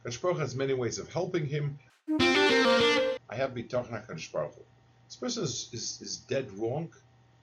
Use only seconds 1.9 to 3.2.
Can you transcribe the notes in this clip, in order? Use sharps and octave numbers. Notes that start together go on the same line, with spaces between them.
D#4
C4 F4
D4 G4
C4 A#4
A#3 C5
D4 A#4
C5